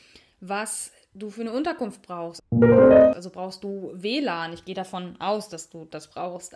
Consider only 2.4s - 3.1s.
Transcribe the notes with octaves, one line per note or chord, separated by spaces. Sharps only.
A#2
A#4
C5
A3 C4 D5
D#5